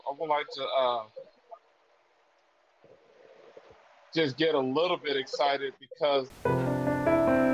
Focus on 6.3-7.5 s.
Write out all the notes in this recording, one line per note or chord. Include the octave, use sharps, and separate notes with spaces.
C3 F3 B4
D4
D4
E4
C4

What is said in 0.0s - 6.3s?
I would like to uh, just get a little bit excited because